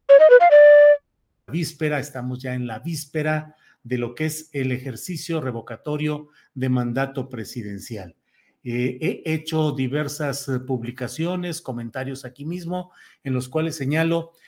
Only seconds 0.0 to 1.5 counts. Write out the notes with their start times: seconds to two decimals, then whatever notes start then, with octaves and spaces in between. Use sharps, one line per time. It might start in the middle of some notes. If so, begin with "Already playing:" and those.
0.09 C#5
0.20 D#5
0.30 B4
0.40 F5
0.51 D5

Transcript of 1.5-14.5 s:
víspera, estamos ya en la víspera de lo que es el ejercicio revocatorio de mandato presidencial. Eh, he hecho diversas eh, publicaciones, comentarios aquí mismo, en los cuales señalo